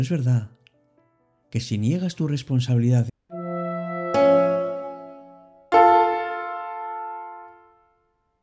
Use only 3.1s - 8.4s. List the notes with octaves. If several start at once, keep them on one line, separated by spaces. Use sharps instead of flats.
F3 E5
C#4
F4 A4